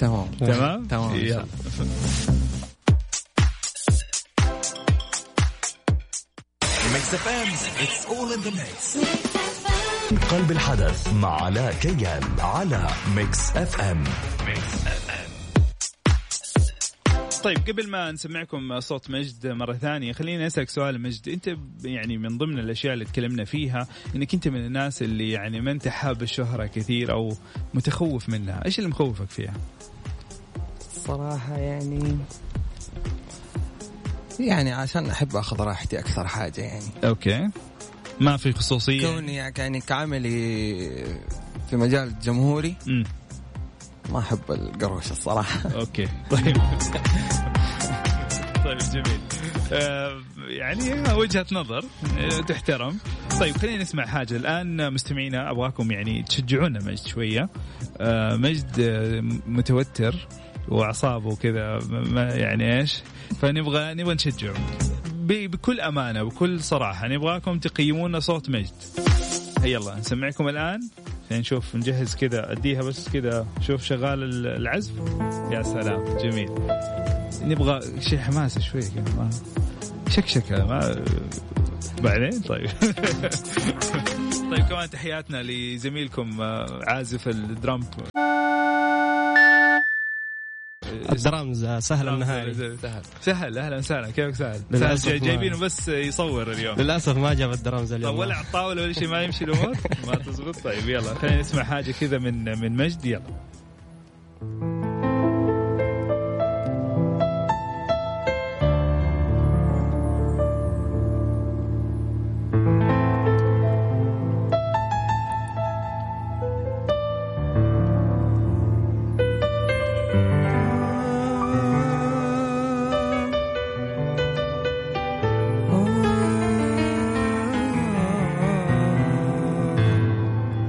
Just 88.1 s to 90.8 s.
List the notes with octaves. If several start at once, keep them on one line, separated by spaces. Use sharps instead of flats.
D4 F#5
A6